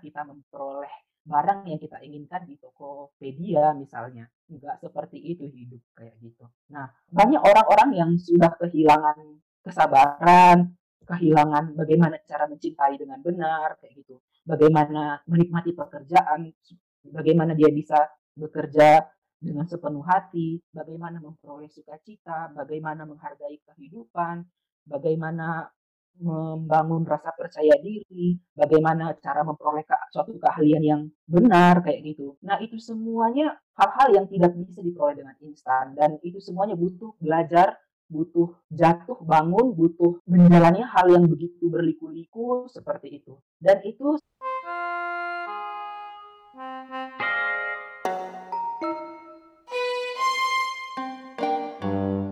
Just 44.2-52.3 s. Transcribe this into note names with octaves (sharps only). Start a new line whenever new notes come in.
C5
F4
G#4
C4
C4
G#4 C5 D5 D#5 F5
F#3
A#5
E4 D#5 E6
B4
C6
C4
A#3 D4 G5
G2 F#3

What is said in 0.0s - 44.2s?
kita memperoleh barang yang kita inginkan di Tokopedia misalnya. Enggak seperti itu hidup kayak gitu. Nah, banyak orang-orang yang sudah kehilangan kesabaran, kehilangan bagaimana cara mencintai dengan benar kayak gitu. Bagaimana menikmati pekerjaan, bagaimana dia bisa bekerja dengan sepenuh hati, bagaimana memperoleh sukacita, bagaimana menghargai kehidupan, bagaimana membangun rasa percaya diri, bagaimana cara memperoleh suatu keahlian yang benar kayak gitu. Nah, itu semuanya hal-hal yang tidak bisa diperoleh dengan instan dan itu semuanya butuh belajar, butuh jatuh bangun, butuh menjalani hal yang begitu berliku-liku seperti itu. Dan itu